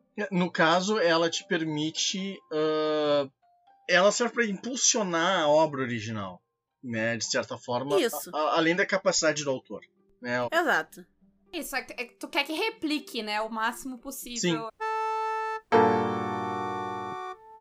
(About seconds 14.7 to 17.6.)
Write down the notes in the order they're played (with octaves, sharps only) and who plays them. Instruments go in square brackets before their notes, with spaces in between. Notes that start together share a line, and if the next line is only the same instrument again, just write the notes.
[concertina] A4 A5
[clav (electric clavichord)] G2 A#2 A#3 [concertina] F#4 D6 [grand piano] A4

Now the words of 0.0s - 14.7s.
No caso, ela te permite. ah, ela serve para impulsionar a obra original, né? De certa forma, Isso. a- a- além da capacidade do autor. Né? Exato. Isso, é que é tu quer que replique, né, o máximo possível Sim.